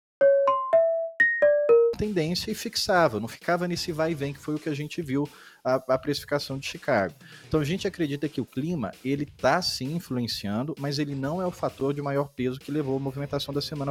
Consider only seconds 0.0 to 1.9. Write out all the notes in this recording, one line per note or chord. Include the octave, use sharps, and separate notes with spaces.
C#5
C6
E5
A#6
D5
A#4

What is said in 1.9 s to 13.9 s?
tendência e fixava, não ficava nesse vai e vem que foi o que a gente viu a, a precificação de Chicago. Então a gente acredita que o clima ele está sim influenciando, mas ele não é o fator de maior peso que levou a movimentação da semana